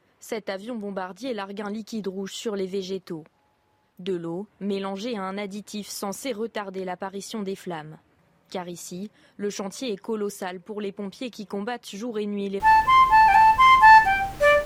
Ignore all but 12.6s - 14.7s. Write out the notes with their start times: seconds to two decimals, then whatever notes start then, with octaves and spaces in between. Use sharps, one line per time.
12.63 A5
12.87 C6
13.10 A5
13.28 G5
13.34 A5
13.58 C6
13.81 A5
14.06 G5
14.41 D5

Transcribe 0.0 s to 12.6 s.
cet avion bombardier largue un liquide rouge sur les végétaux. De l'eau mélangée à un additif censé retarder l'apparition des flammes. Car ici, le chantier est colossal pour les pompiers qui combattent jour et nuit les